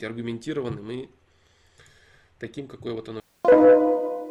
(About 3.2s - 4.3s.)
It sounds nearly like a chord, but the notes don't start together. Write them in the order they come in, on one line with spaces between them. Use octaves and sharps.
F4 B4 D#4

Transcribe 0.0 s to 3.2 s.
аргументированным и таким, какое вот оно